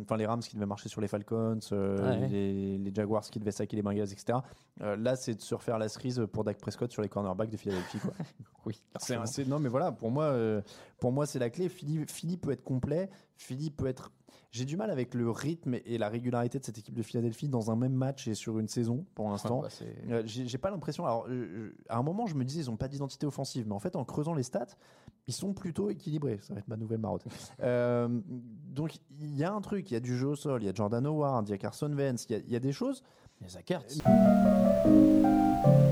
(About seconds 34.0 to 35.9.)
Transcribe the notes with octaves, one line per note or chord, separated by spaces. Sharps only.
B2 G3 A#3 E5 F#5
D#5 F5
C#5 D#5
D5 E5
C2 B2 G#3 C4 D#4 C#5 D#5
F5 G5
C#3 F3 A3 C5 D5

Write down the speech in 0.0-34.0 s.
enfin les Rams qui devaient marcher sur les Falcons, euh, Ouais. les, les Jaguars qui devaient saquer les Bengals, etc. Euh, là, c'est de se refaire la cerise pour Dak Prescott sur les cornerbacks de Philadelphie. Quoi. Oui, C'est c'est- non, mais voilà, pour moi, pour moi, c'est la clé. Philly, Philly peut être complet. Philly peut être. J'ai du mal avec le rythme et la régularité de cette équipe de Philadelphie dans un même match et sur une saison pour l'instant. Euh, J'ai j'ai pas l'impression. Alors, euh, à un moment, je me disais, ils ont pas d'identité offensive, mais en fait, en creusant les stats, ils sont plutôt équilibrés. Ça va être ma nouvelle marotte. Euh, donc, il y a un truc, il y a du jeu au sol, il y a Jordan Howard, il y a Carson Wentz, il y a- il y, a des choses. Il y a Zach Ertz.